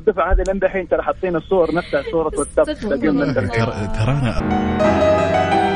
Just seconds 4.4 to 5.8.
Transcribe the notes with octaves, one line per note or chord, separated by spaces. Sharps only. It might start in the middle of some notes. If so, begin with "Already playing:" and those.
Already playing: E1 D#2 D#3
F#5
D#5
F#2 E3 G3 E5
D#5
E5
F#5
E3 G3 G5